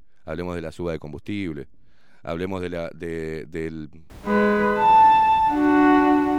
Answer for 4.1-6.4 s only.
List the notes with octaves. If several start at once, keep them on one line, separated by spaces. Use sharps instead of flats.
G#3 B4
A5
D4 F#4